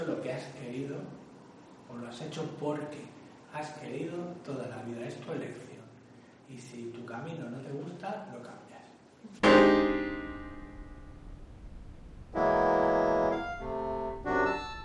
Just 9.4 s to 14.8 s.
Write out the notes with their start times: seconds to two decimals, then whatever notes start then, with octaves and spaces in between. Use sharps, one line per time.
9.43 G#3 C4 D4 D#4 G4
12.34 E3 F#3 G#3 A#3 B3 E4
13.31 F5
13.60 C3 A3
14.25 F#2 C3 D4 F#4
14.45 A5 E6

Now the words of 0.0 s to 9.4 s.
lo que has querido, o lo has hecho porque has querido toda la vida, es tu elección. Y si tu camino no te gusta, lo cambias.